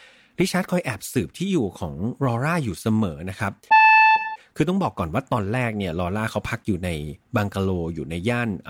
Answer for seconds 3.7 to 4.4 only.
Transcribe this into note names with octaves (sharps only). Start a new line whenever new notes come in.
A5